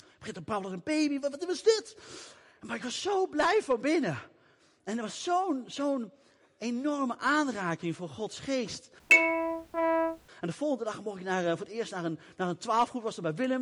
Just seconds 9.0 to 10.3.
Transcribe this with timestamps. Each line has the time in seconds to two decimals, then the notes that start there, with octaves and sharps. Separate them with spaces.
9.11 E4 C#7 E7
9.75 E4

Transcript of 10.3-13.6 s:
En de volgende dag mocht ik naar, eh, voor het eerst naar een, naar een twaalfgroep, was er bij Willem.